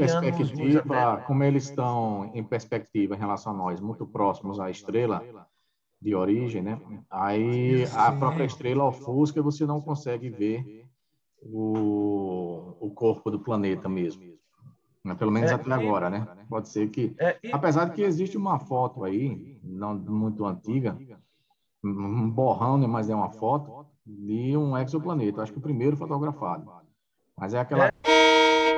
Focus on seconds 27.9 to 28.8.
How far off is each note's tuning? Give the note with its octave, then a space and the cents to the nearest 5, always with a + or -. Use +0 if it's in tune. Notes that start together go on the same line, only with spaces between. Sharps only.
D#4 +45 A#4 +0